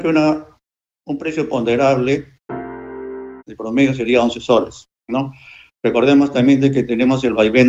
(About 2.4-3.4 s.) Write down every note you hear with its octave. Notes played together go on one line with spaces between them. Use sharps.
C2 C3 A3 F4 A4